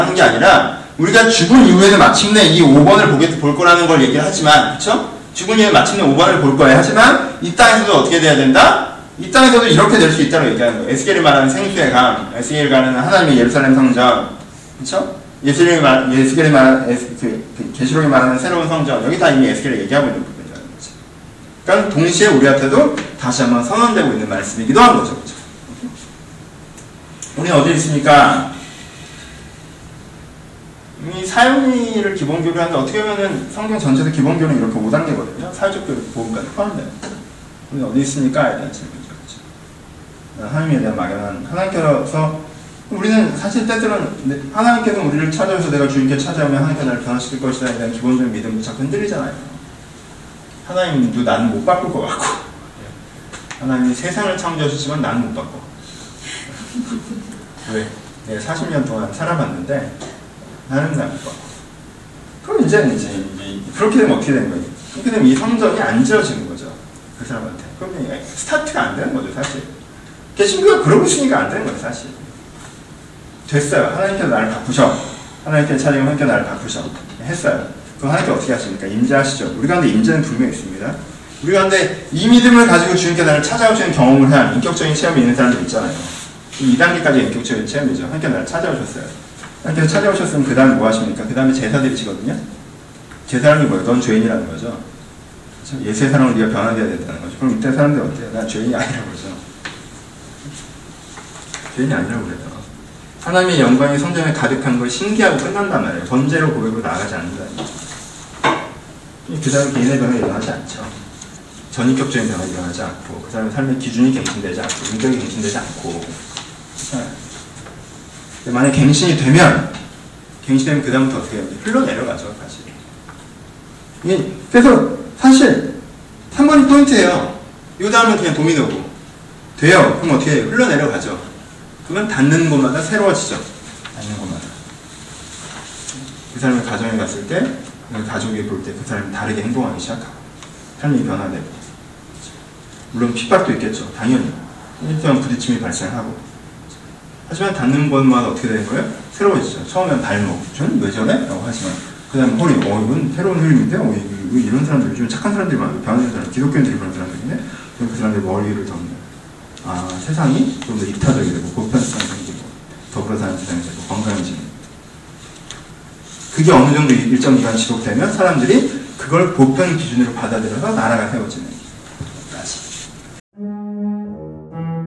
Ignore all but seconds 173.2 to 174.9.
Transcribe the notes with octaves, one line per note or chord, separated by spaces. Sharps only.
G#3
G#3
D#2
E3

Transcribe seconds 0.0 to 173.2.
하는 게 아니라 우리가 죽은 이후에는 마침내 이 5번을 보게 볼 거라는 걸 얘기를 하지만 그렇죠? 죽은 이후에 마침내 5번을 볼 거예요. 하지만 이 땅에서도 어떻게 돼야 된다? 이 땅에서도 이렇게 될수 있다고 얘기하는 거예요. 에스겔이 말하는 생수의 강, 에스겔이 말하는 하나님의 예루살렘 성전, 그렇죠? 예수님이 말, 예수님이 말, 그, 그, 계시록이 말하는 새로운 성전, 여기 다 이미 에스겔이 얘기하고 있는 부분이라는 거죠. 그러니까 동시에 우리한테도 다시 한번 선언되고 있는 말씀이기도 한 거죠. 그렇죠? 우리 어디 있습니까? 이 사용리를 기본교로 하는데 어떻게 보면 성경 전체에서 기본교는 이렇게 5단계거든요. 사회적 교육 보험까지 포함돼요. 우리 어디 있습니까? 에 대한 질문이죠. 그렇죠? 하나님에 대한 막연한 하나님께서 우리는 사실 때때로는 하나님께서 우리를 찾아오셔서 내가 주님께 찾아오면 하나님께서 나를 변화시킬 것이다 에 대한 기본적인 믿음도 자꾸 흔들리잖아요. 하나님도 나는 못 바꿀 것 같고 하나님이 세상을 창조하셨지만 나는 못 바꿔. 왜? 내가 40년 동안 살아봤는데 나는 나못 바꿔. 그럼 이제 이제 그렇게 되면 어떻게 되는 거예요? 그렇게 되면 이 성전이 안 지어지는 거죠. 그 사람한테. 그러면 스타트가 안 되는 거죠, 사실. 개신교가 그러고 있으니까 안 되는 거예요, 사실. 됐어요. 하나님께서 나를 바꾸셔. 하나님께 차리고 하나님께 나를 바꾸셔. 했어요. 그럼 하나님께 어떻게 하십니까? 임재하시죠. 우리 가운데 임재는 분명히 있습니다. 우리 가운데 이 믿음을 가지고 주님께 나를 찾아오시는 경험을 한 인격적인 체험이 있는 사람들 있잖아요. 이 2단계까지 인격적인 체험이죠. 하나님께 나를 찾아오셨어요. 하나님께서 찾아오셨으면 그 다음에 뭐 하십니까? 그 다음에 제사 드리시거든요. 제사라는 게 뭐예요? 넌 죄인이라는 거죠. 예수의 사랑을 네가 변화되어야 된다는 거죠. 그럼 이때 사람들이 어때요? 나 죄인이 아니라고 그러죠. 죄인이 아니라고 그래요. 하나님의 영광이 성전에 가득한 걸 신기하고 끝난단 말이에요. 번제로 고백으로 나가지 않는다는 거죠. 그 사람 개인의 변화가 일어나지 않죠. 전인격적인 변화가 일어나지 않고 그 사람의 삶의 기준이 갱신되지 않고 인격이 갱신되지 않고 네. 만약 갱신이 되면 갱신되면 그 다음부터 어떻게 해요? 흘러내려가죠 사실 예, 그래서 사실 3번이 포인트예요 이 다음은 그냥 도미노고 돼요 그럼 어떻게 해요? 흘러내려가죠 그러면 닿는 곳마다 새로워지죠. 닿는 곳마다. 그 사람의 가정에 갔을 때, 그 가족이 볼때그 사람이 다르게 행동하기 시작하고, 삶이 변화되고. 물론 핍박도 있겠죠. 당연히. 일정 부딪힘이 발생하고. 하지만 닿는 것마다 어떻게 되는 거예요? 새로워지죠. 처음엔 발목, 전왜 저래? 라고 하지만 그 다음 허리, 어 이건 새로운 흐름인데 어, 이런 사람들 요즘 착한 사람들이 많아요. 변하는 사람, 기독교인들이 그런 그럼 그 사람들 머리를 덮는 아 세상이 좀더 이타적이 되고 보편성이 생기고 더불어 사는 세상이 되고 건강해지는 그게 어느 정도 일정 기간 지속되면 사람들이 그걸 보편 기준으로 받아들여서 나라가 세워지는 까지